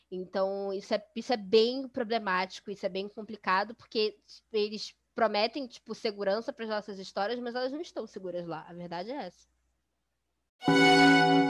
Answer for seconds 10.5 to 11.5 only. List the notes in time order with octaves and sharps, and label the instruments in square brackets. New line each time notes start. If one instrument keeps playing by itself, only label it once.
[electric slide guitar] E3 G4 [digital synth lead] C#4 [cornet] B4 [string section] F#5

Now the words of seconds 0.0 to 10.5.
Então, isso é, isso é bem problemático, isso é bem complicado, porque eles prometem, tipo, segurança para as nossas histórias, mas elas não estão seguras lá. A verdade é essa.